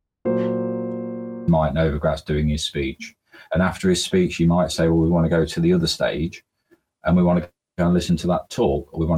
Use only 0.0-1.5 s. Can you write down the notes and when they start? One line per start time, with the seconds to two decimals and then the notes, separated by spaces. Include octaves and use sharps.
0.25 A#2 F#3 A#3 C5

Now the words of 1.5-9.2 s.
Mike Novogratz doing his speech. And after his speech, you might say, Well, we want to go to the other stage and we want to go and listen to that talk, or we want